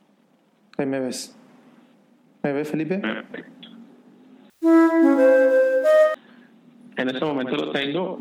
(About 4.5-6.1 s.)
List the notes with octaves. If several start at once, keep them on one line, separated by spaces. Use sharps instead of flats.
E4
C#4
C5
C5
D#5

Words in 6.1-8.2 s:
En este momento lo tengo.